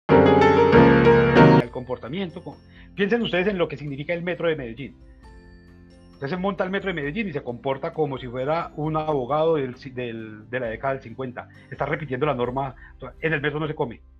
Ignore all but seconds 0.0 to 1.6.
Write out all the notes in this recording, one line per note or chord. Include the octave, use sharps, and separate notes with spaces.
F#2 D3 G3 C4 A#4
G#4
A4
A#4
C#2 C#3 F3 A#3 A#4
A#4
C3 D#3 F#3 A#3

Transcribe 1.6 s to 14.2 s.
al comportamiento. Piensen ustedes en lo que significa el metro de Medellín. Usted se monta al metro de Medellín y se comporta como si fuera un abogado de la década del 50. Está repitiendo la norma. En el metro no se come,